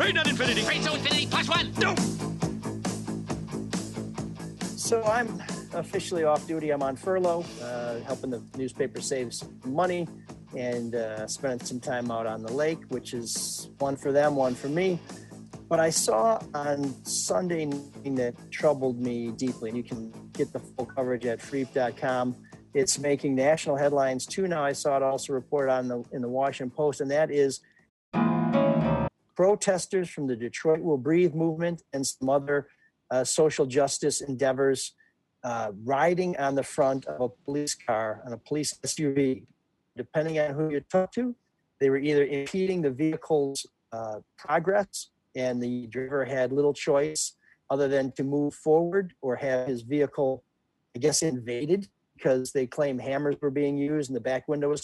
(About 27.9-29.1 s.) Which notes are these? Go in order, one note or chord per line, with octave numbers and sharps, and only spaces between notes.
G#2 E3 G#3 A#3 C4 F4
D#3 E3 A3 C#4
D2 C3